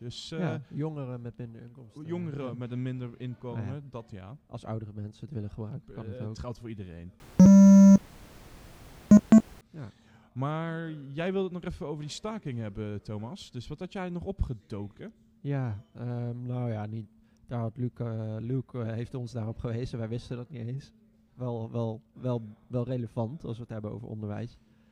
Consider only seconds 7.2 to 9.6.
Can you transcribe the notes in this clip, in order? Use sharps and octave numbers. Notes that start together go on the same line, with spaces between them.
F#3
G3
G#3
A3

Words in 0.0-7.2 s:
Dus eh, ja, jongeren met minder inkomsten. jongeren Ja. met een minder inkomen, Ah, ja. dat ja. Als oudere mensen het willen gebruiken, kan het ook. het geldt voor iedereen.